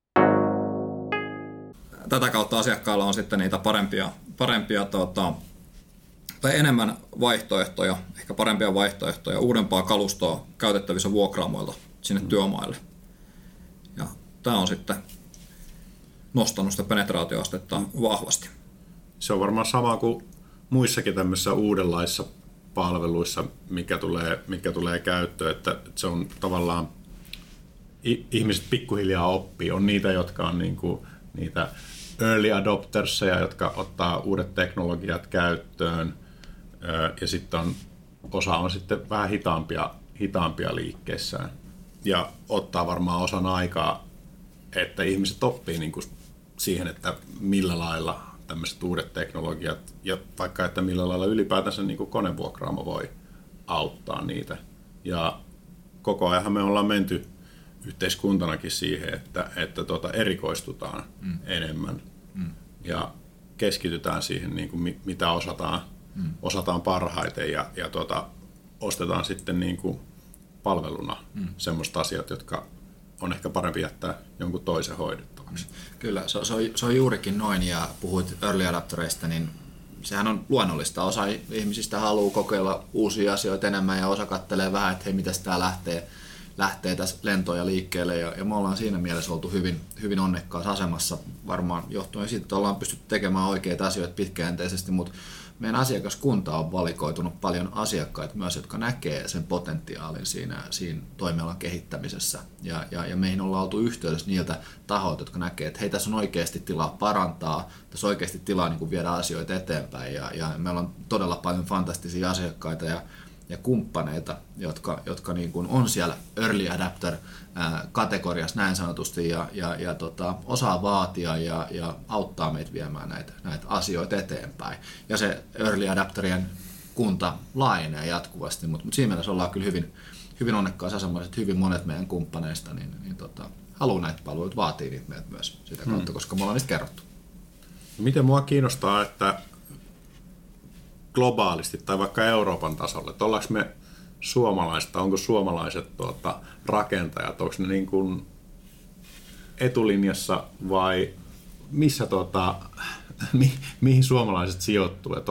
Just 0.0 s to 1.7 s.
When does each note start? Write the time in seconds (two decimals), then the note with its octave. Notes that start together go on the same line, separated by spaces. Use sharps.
0.16 G#1 G#2 F#3 F#4
1.12 G#4